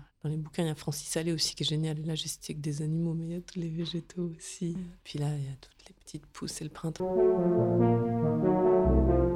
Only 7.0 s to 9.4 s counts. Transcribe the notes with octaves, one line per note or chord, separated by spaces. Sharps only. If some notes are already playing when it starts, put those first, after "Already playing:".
Already playing: F#3
A3
F3
A#2
A#3
A#3
D#3
F#3
A3
C2
F3